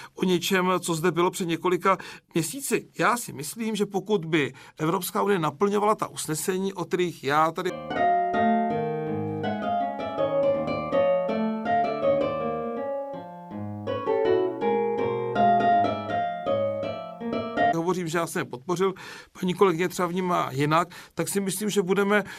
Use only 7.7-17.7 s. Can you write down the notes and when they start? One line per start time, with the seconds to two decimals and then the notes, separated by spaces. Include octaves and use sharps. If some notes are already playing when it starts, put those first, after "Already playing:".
Already playing: D#2 C5 D5
7.90 F#5
7.96 F#3 D#5 F5
8.33 A3 D#5 F5
8.70 D#3
9.07 G#2
9.43 G#3 E5 F#5
9.62 D#5 F5
9.80 C#4
9.99 D5 E5
10.17 D#3 C#5 D#5
10.43 C5 D5
10.54 D#2
10.67 C5 D5
10.92 F3 C#5 D#5
11.28 A3 D5 E5
11.65 D3 D#5 F5
11.84 D5 E5
12.02 D#2 C#5 D#5
12.21 C5 D5
12.40 A#3
12.77 C#4
13.13 F3
13.51 G#2
13.87 C#4 B4 C#5
14.06 G4 A4
14.25 B2 E4 F#4
14.61 G#3 G#4 A#4
14.98 B2 A#4 C5
15.35 G#3 D#5 F5
15.60 D#5 F5
15.72 G#2
15.84 D5 E5
16.09 F3 D#5 F5
16.46 G#2 C#5 D#5
16.83 F3 D5 E5
17.20 A#3
17.33 D5 E5
17.57 D3 D#5 F5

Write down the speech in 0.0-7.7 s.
o něčem, co zde bylo před několika měsíci. Já si myslím, že pokud by Evropská unie naplňovala ta usnesení, o kterých já tady